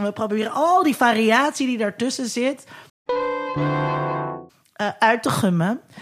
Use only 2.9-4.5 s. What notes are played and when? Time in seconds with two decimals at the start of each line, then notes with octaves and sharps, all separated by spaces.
3.09 D4 B4 C5
3.56 F2 D3 E3 D4 F#4 C5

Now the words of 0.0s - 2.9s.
En we proberen al die variatie die daartussen zit